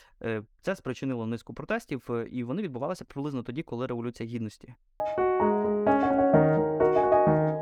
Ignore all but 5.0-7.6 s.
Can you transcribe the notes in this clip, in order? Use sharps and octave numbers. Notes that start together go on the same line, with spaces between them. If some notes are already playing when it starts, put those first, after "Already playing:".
Already playing: D#5 G#5
F#4
G#3 F#5 A#5
G#3
C#4 D#5 G#5
C#5 F#5
C#4
C#5 F#5
D#3 A#4 D#5
D#3
F#4 A#4 D#5
D#5 G#5
F#4
D#5 G#5
D#3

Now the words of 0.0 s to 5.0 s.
Е, це спричинило низку протестів, і вони відбувалися приблизно тоді, коли революція гідності.